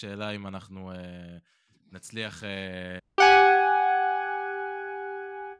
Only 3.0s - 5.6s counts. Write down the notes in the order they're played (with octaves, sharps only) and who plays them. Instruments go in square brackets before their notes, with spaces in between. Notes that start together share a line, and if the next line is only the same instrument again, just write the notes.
[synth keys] G4 F#5 G#5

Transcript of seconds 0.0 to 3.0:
שאלה אם אנחנו אה, נצליח אה,